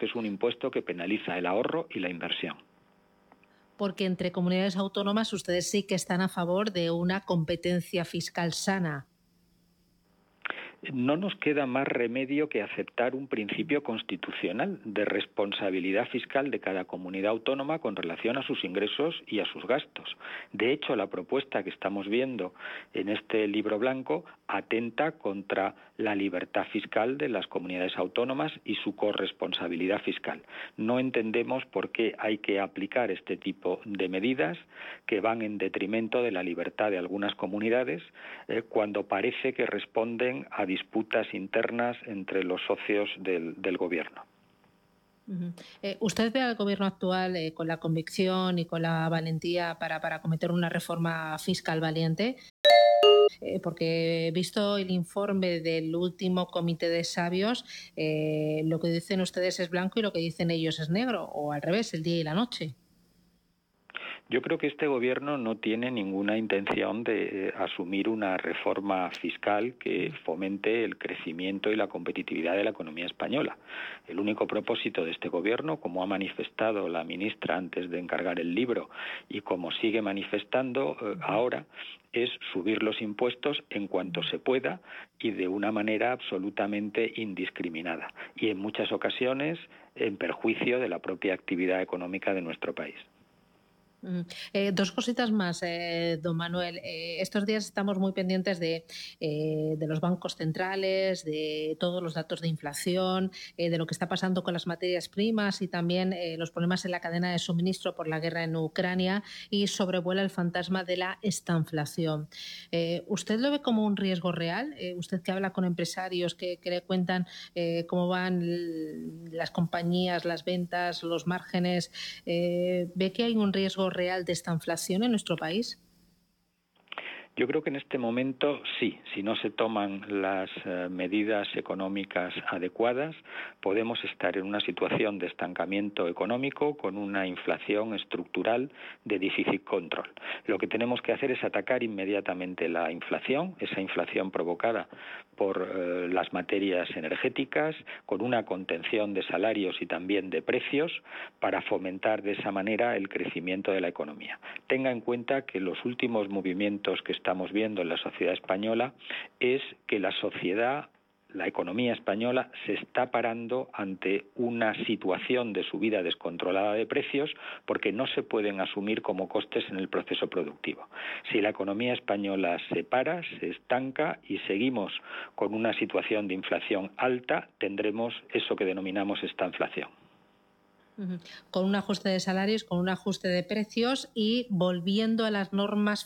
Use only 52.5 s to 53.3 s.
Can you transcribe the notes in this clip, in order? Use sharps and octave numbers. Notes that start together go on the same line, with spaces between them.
D5
F5
G#4